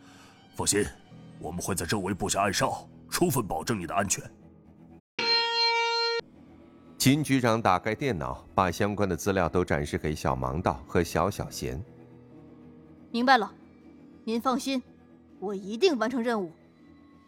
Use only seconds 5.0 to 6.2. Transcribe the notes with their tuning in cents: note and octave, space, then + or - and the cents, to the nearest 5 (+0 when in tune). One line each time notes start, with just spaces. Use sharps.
A#4 -5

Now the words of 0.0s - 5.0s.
放心，我们会在周围布下暗哨，充分保证你的安全。